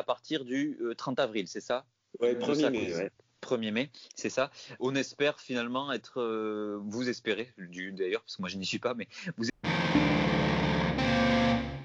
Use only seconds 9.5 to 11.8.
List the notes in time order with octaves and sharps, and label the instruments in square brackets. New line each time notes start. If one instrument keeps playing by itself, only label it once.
[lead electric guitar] F2 D#3
[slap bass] C#2 D4
[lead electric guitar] A#2 C4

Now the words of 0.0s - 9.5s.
à partir du 30 avril, c'est ça? Oui, 1er mai. Ouais. 1er mai, c'est ça. On espère finalement être, euh, vous espérez, d'ailleurs, parce que moi je n'y suis pas, mais vous